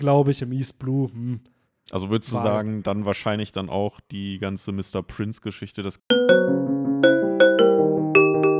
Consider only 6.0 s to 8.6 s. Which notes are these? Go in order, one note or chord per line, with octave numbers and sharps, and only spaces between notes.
B3 B4
F#3 C5
C#3
C#3
C#3
E4 C5
G3
E4 C5
G3 A#4
D#3
D#3
D#3 G4
D#3
G4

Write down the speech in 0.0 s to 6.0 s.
glaube ich im East Blue, hm, Also würdest du sagen, dann wahrscheinlich dann auch die ganze Mr. Prince-Geschichte, das